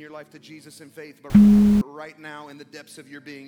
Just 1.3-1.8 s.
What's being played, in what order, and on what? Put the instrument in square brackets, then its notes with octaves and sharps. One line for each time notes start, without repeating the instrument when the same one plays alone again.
[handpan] G#3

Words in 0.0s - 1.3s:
your life to Jesus in faith, but